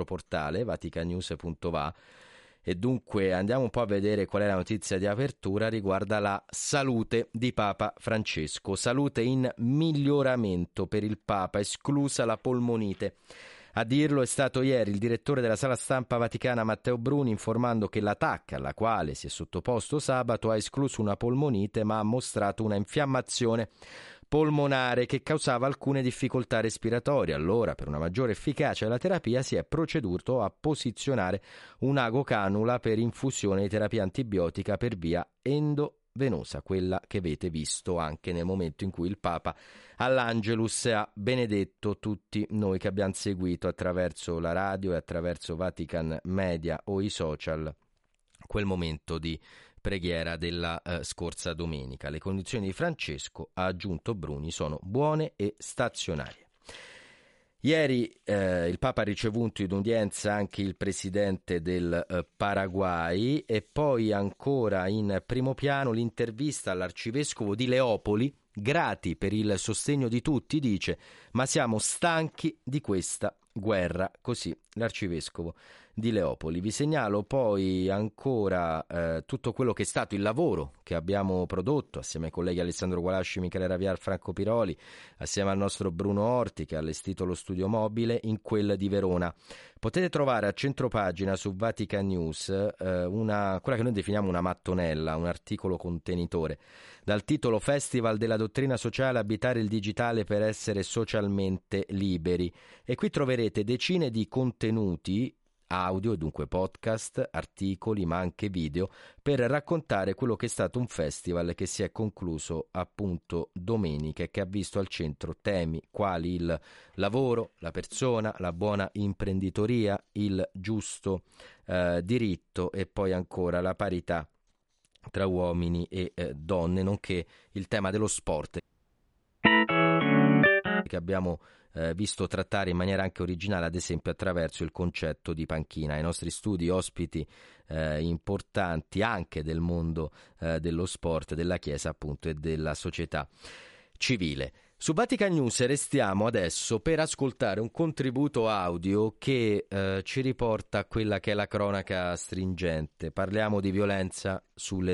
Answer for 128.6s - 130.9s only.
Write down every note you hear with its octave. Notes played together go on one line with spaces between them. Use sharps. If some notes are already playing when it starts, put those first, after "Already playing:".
A3 E4 B4 A#5 B5
E3 E4 G#4 C#5 E5
D3 F#3 A3 C#4 C#6
G4 D5
F#3 G#3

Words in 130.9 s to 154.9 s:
che abbiamo eh, visto trattare in maniera anche originale, ad esempio attraverso il concetto di panchina. Ai nostri studi ospiti eh, importanti anche del mondo eh, dello sport, della Chiesa appunto e della società civile. Su Vatican News restiamo adesso per ascoltare un contributo audio che eh, ci riporta a quella che è la cronaca stringente. Parliamo di violenza sulle